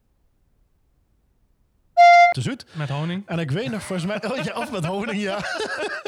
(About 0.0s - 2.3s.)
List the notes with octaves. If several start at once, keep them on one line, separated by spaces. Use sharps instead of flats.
F5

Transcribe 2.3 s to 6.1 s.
te zoet. met honing. En ik weet nog, volgens mij... Oh, ja, of met honing, ja.